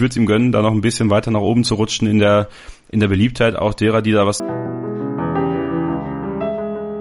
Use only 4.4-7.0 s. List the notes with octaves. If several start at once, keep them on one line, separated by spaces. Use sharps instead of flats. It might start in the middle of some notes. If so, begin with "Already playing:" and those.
Already playing: G3 B3 E4
B2
B2
G#3
C#3
E2
C#3 G4
E3
E3
C#2
C#3
G3
G#3 E5
G#3
G#3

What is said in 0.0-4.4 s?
würde es ihm gönnen, da noch ein bisschen weiter nach oben zu rutschen in der in der Beliebtheit auch derer, die da was